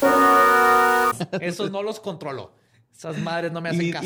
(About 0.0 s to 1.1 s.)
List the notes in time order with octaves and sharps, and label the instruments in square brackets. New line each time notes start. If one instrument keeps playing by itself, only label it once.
[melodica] B3 F#4 A#4 [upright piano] C#4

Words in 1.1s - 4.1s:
Esos no los controló. Esas madres no me hacen caso.